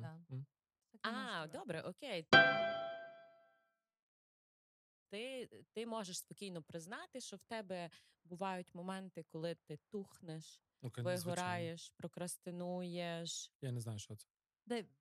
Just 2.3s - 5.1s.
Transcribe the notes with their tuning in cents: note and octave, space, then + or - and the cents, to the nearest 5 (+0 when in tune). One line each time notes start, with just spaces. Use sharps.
E5 +30 G5 +0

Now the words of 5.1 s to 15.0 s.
Ти ти можеш спокійно признати, що в тебе бувають моменти, коли ти тухнеш, okay, вигораєш, прокрастинуєш. Я не знаю, що це. Дай